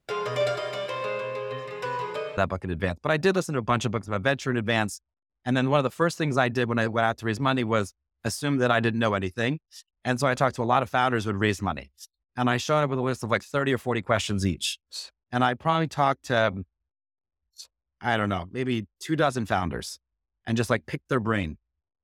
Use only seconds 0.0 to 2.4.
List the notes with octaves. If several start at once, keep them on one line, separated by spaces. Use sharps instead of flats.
F3 G#3 F5
B2 D#5
D5
G3
F5
B2 D#5
G3 D5
B2 C5
G#3
B2
G#3
C3
F3 G#3
C3 B4
F3 G#3
D3 D#5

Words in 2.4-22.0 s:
that book in advance, but I did listen to a bunch of books about venture in advance. And then one of the first things I did when I went out to raise money was assume that I didn't know anything. And so I talked to a lot of founders who would raise money. And I showed up with a list of like 30 or 40 questions each. And I probably talked to, um, I don't know, maybe two dozen founders and just like picked their brain.